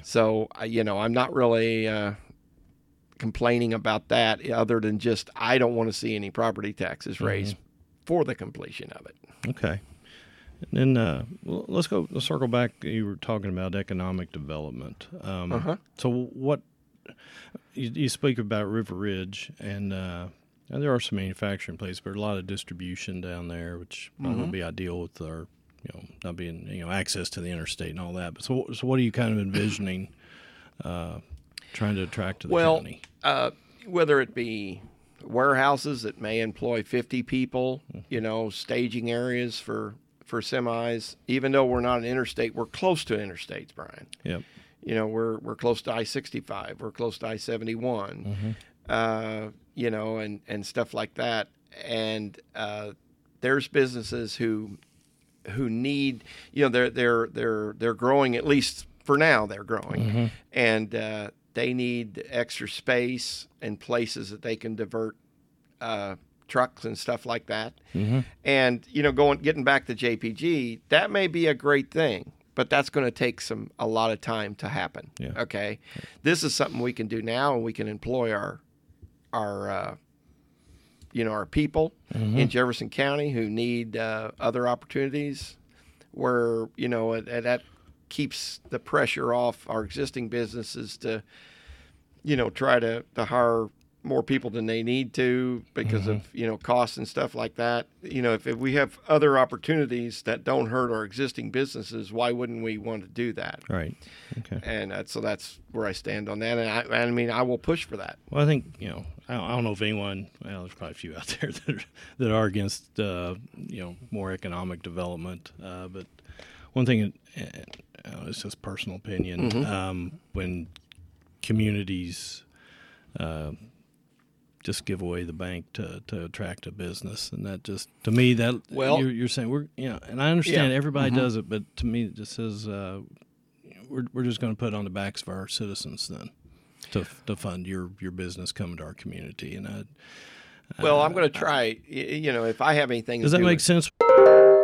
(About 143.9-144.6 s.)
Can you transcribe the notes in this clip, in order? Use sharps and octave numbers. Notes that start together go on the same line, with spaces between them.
A#4
C5
G4
D#5